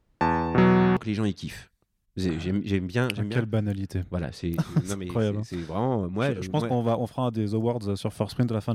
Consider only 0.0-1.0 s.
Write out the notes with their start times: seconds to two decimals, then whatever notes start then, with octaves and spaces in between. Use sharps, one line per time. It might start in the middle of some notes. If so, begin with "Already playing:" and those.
0.21 E2 A5
0.55 B2 F#3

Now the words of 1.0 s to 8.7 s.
que les gens y kiffent. J'ai- J'aime j'aime bien, Ah, j'aime bien. quelle banalité. Voilà, c'est incroyable, c'est- c'est vraiment moi. je, je pense qu'on va on fera des awards sur First Print à la fin